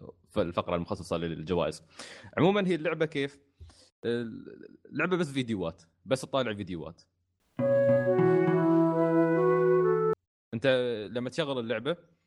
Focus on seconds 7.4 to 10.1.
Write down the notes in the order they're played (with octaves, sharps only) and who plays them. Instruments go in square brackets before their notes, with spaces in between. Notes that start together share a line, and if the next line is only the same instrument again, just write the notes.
[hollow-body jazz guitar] B2 [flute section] C#5
[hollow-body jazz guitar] B2
[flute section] F#4
[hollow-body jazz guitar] E3
[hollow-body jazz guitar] E3 [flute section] E4
[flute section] B4
F#4
A4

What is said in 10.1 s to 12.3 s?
أنت لما تشغل اللعبة